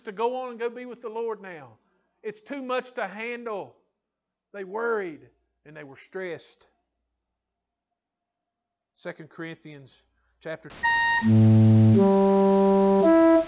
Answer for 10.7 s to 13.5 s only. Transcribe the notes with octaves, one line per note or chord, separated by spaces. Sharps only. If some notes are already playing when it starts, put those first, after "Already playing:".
A#5
A2
G3
E4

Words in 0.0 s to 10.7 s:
to go on and go be with the Lord now. It's too much to handle. They worried and they were stressed. 2 Corinthians chapter